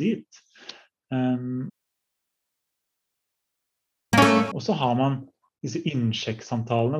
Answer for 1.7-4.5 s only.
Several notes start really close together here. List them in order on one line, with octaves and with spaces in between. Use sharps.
A#3 C#4 A3